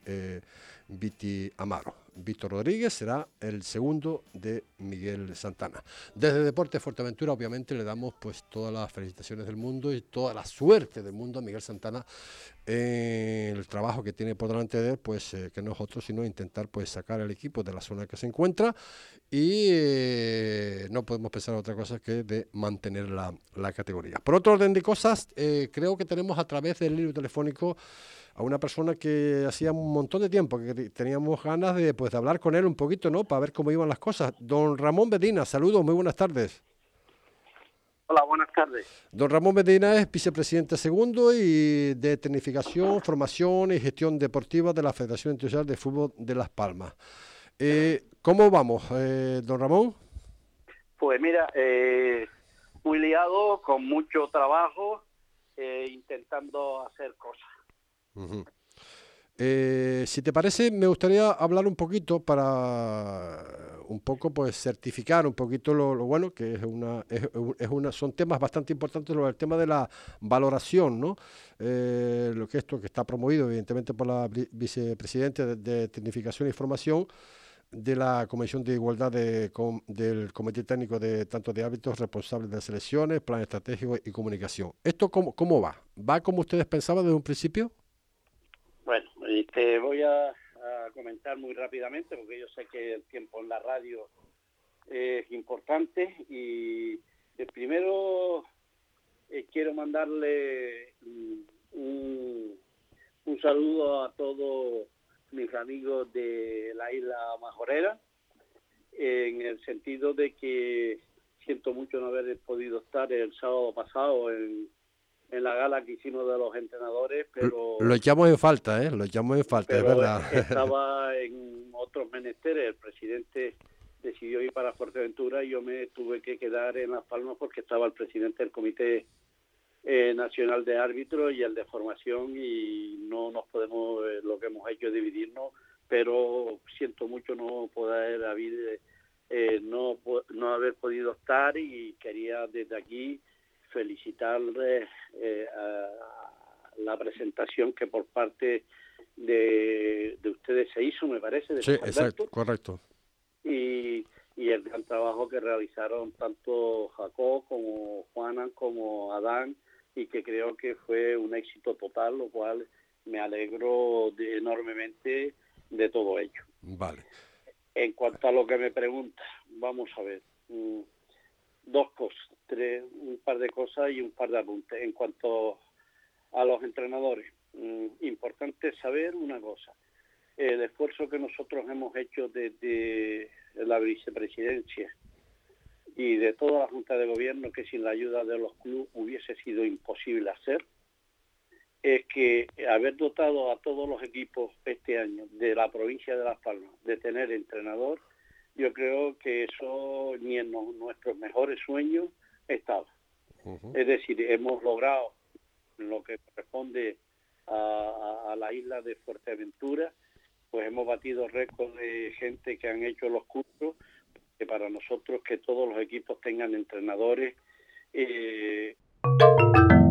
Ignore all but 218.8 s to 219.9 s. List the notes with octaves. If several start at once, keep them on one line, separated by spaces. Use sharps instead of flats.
C3
A4 A#4 D#5 F5 C6 D6
A2 F4
F2 E4 E6 G6
D#3 F3 F#3 G#3 B3